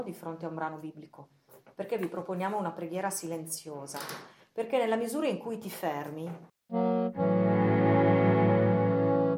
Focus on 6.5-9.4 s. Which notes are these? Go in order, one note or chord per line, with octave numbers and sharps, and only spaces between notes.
F#3 A#3
A2 E3 F#3 C#4